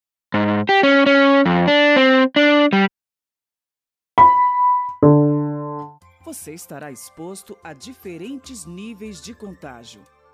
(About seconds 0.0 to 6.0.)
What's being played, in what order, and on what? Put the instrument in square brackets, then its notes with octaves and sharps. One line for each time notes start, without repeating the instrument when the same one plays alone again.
[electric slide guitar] G#2
G4
C#4
C#4
F2
D4
C4
D4
G3
[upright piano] B5
D3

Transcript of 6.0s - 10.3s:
você estará exposto a diferentes níveis de contágio.